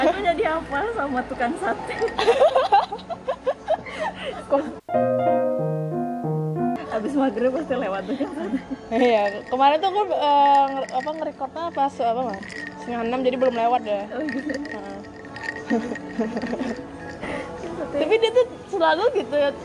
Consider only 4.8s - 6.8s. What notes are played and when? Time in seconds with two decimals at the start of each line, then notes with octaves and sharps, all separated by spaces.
4.89 F5
4.93 B2 C5 D#5
5.19 F5
5.26 B3 D#4 C5 D#5
5.59 D#3
5.91 B3 F4
6.24 D#3
6.56 B3 F4